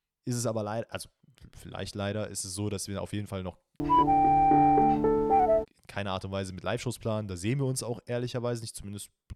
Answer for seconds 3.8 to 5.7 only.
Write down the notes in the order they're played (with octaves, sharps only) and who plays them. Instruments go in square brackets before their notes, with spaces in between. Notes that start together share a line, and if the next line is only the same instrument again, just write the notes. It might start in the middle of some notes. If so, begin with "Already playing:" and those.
Already playing: [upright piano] D3 E4
[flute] B5
[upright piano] D3
[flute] G5
[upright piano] D3
D3
A3
A4
[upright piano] A4 [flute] G5
[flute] F#5
E5